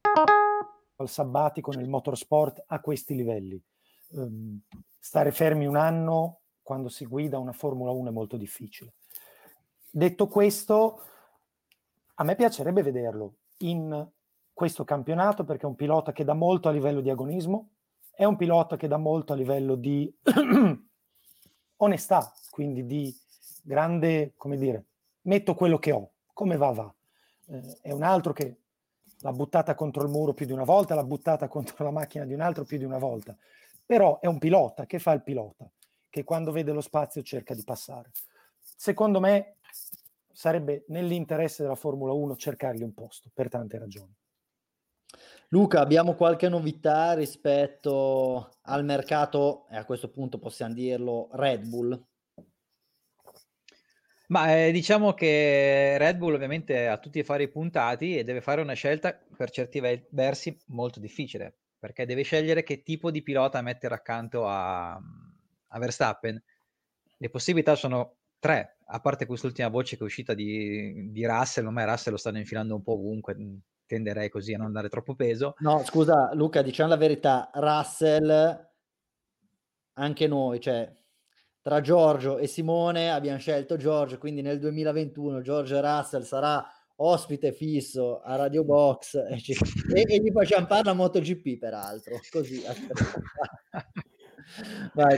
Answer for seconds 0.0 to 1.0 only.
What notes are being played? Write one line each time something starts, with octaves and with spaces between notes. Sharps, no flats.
G#4
D#4
G#4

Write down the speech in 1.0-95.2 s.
al sabbatico nel motorsport a questi livelli. Um, stare fermi un anno quando si guida una Formula 1 è molto difficile. Detto questo, a me piacerebbe vederlo in questo campionato perché è un pilota che dà molto a livello di agonismo, è un pilota che dà molto a livello di onestà, quindi di grande, come dire, metto quello che ho, come va va. Eh, è un altro che l'ha buttata contro il muro più di una volta, l'ha buttata contro la macchina di un altro più di una volta. Però è un pilota, che fa il pilota? Che quando vede lo spazio cerca di passare. Secondo me sarebbe nell'interesse della Formula 1 cercargli un posto, per tante ragioni. Luca, abbiamo qualche novità rispetto al mercato, e a questo punto possiamo dirlo, Red Bull? Ma eh, diciamo che Red Bull ovviamente ha tutti i fari puntati e deve fare una scelta per certi versi molto difficile, perché deve scegliere che tipo di pilota mettere accanto a, a Verstappen. Le possibilità sono tre, a parte quest'ultima voce che è uscita di, di Russell, ormai Russell lo stanno infilando un po' ovunque, tenderei così a non dare troppo peso. No, scusa Luca, diciamo la verità, Russell, anche noi, cioè tra Giorgio e Simone abbiamo scelto Giorgio, quindi nel 2021 Giorgio Russell sarà ospite fisso a Radio Box e, ci, e, e gli facciamo parlare a MotoGP peraltro, così Vai,